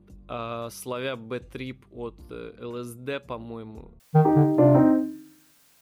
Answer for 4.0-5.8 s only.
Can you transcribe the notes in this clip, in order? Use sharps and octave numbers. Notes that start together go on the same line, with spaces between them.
D#3
D#4 G4
D3
C3 D4 F4
C4 D#4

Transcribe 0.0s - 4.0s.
а, славя Б-трип от э, ЛСД, по-моему,